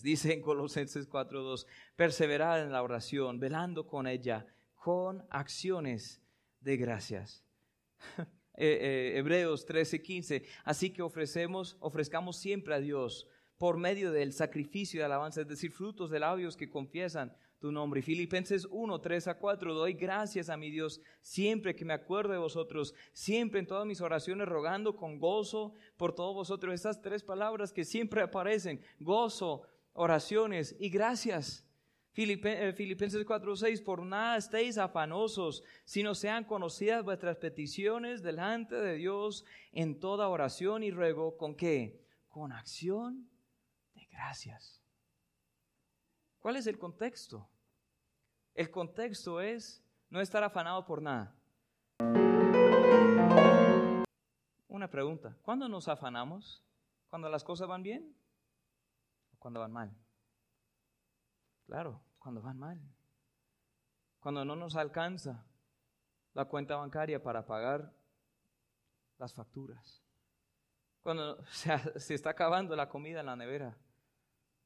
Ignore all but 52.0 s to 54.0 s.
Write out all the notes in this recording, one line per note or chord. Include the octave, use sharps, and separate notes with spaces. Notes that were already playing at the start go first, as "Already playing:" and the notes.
Already playing: A#2
F#3 G#4
A4
F#3
B4
A3 B4
C5
B4
A2 A#4
F3
C5
C#5
A#3 C5
F#3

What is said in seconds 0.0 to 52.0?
Dice en Colosenses 4.2, perseverar en la oración, velando con ella, con acciones de gracias. Eh, eh, Hebreos 13, 15. Así que ofrecemos, ofrezcamos siempre a Dios por medio del sacrificio de alabanza, es decir, frutos de labios que confiesan tu nombre. Filipenses 1, 3 a 4. Doy gracias a mi Dios siempre que me acuerdo de vosotros, siempre en todas mis oraciones rogando con gozo por todos vosotros. Estas tres palabras que siempre aparecen, gozo, oraciones y gracias. Eh, Filipenses 4:6, por nada estéis afanosos, sino sean conocidas vuestras peticiones delante de Dios en toda oración y ruego, ¿con qué? Con acción de gracias. ¿Cuál es el contexto? El contexto es no estar afanado por nada.